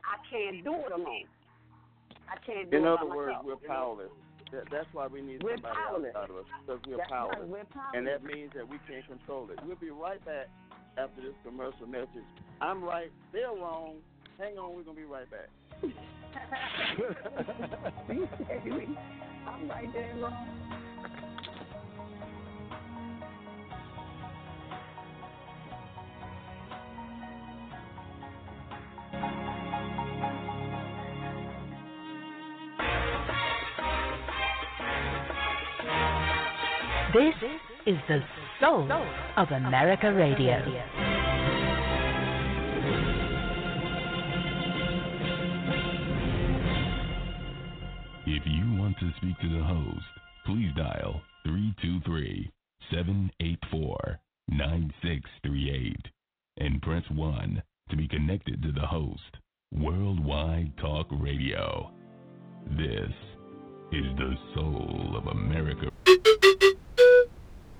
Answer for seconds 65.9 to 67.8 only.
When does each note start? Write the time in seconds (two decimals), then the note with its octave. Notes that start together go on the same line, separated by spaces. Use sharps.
66.07 F#4
66.25 A4
66.43 G4
66.61 G4
66.98 B4